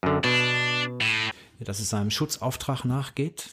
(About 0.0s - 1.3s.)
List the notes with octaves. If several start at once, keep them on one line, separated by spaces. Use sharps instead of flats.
F#2 D3
B2 D4
A2